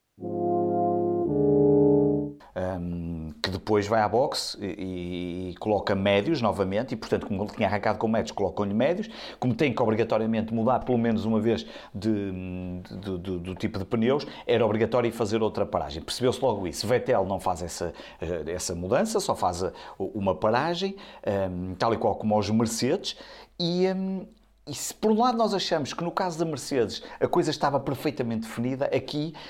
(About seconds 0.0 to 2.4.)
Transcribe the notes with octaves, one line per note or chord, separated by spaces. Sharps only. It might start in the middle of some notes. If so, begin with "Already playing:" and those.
G#2 F3 C4 F4
D#2 D3 G#3 D4 G#4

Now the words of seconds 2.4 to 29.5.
um, que depois vai à boxe e, e, coloca médios novamente, e portanto, como tinha arrancado com médios, colocam-lhe médios, como tem que obrigatoriamente mudar pelo menos uma vez de, de, de, do tipo de pneus, era obrigatório fazer outra paragem. Percebeu-se logo isso. Vettel não faz essa, eh, essa mudança, só faz uma paragem, tal e qual como aos Mercedes, e, e se por um lado nós achamos que no caso da Mercedes a coisa estava perfeitamente definida, aqui,